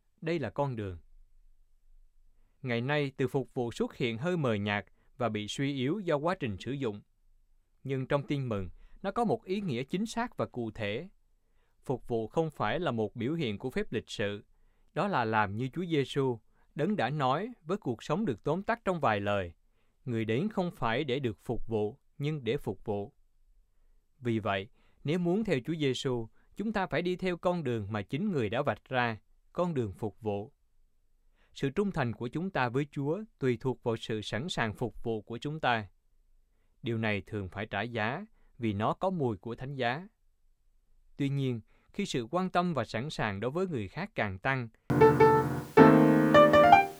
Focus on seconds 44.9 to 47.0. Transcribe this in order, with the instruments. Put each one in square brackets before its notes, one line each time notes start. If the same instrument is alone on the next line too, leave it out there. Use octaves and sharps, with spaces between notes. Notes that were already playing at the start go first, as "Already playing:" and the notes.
Already playing: [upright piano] F1 D#2 D3
A4
A4
D#2 D#3 A3 C4 A4
D5
D5
F5
G5